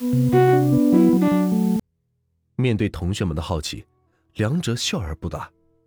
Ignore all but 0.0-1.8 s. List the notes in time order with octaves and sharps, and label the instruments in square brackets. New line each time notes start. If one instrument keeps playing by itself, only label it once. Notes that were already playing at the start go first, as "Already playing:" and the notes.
Already playing: [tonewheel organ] B3
C3
[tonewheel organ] C3 [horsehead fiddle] F#4
[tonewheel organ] D4
B3
[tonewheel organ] F#3 [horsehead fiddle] E4
[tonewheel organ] F#3
[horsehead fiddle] D4
[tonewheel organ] F#3
A3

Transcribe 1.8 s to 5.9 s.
面对同学们的好奇，梁哲笑而不答，